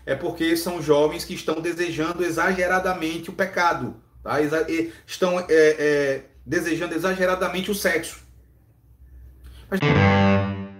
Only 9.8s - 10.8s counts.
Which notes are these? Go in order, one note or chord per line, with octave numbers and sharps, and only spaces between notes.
D3
E2
G2